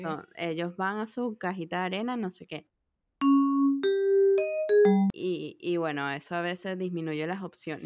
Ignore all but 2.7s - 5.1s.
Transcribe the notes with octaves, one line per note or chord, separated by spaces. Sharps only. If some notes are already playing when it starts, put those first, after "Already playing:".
C#4
G4
D#5
G#4
G3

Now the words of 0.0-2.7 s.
son- ellos van a su cajita de arena, no sé qué.